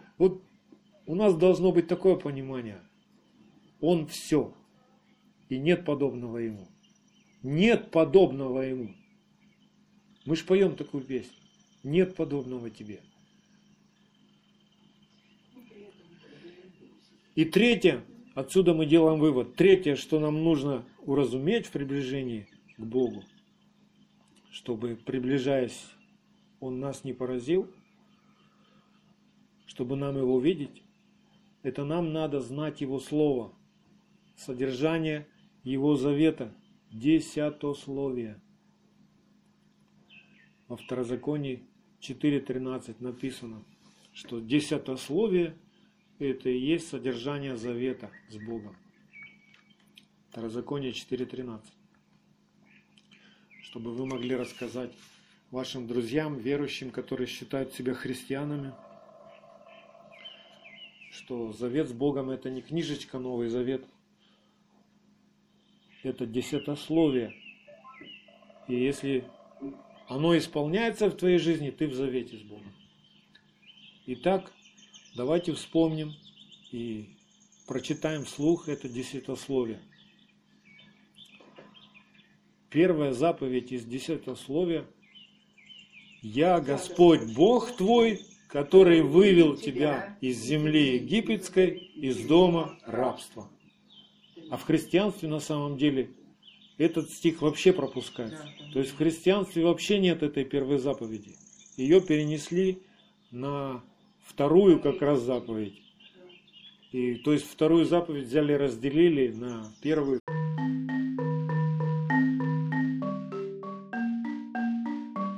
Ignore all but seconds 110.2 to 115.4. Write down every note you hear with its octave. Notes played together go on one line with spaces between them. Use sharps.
D#3
C4
C4
D#3
D#3
D#3
C4
D#3
C4
G3
G4
G3
A#3
D4
A#3
D4
G3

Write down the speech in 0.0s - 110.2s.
вот у нас должно быть такое понимание. Он все. И нет подобного ему. Нет подобного ему. Мы же поем такую песню. Нет подобного тебе. И третье, отсюда мы делаем вывод, третье, что нам нужно уразуметь в приближении к Богу, чтобы, приближаясь, Он нас не поразил, чтобы нам Его видеть, это нам надо знать Его Слово, содержание Его завета, десятословие. Во Второзаконии 4.13 написано, что десятословие– это и есть содержание завета с Богом. Второзаконие 4.13. Чтобы вы могли рассказать вашим друзьям, верующим, которые считают себя христианами, что завет с Богом это не книжечка Новый Завет, это десятословие. И если оно исполняется в твоей жизни, ты в завете с Богом. Итак, Давайте вспомним и прочитаем вслух это десятословие. Первая заповедь из десятословия. «Я Господь Бог твой, который вывел тебя из земли египетской, из дома рабства». А в христианстве на самом деле этот стих вообще пропускается. То есть в христианстве вообще нет этой первой заповеди. Ее перенесли на вторую как раз заповедь. И, то есть вторую заповедь взяли, разделили на первую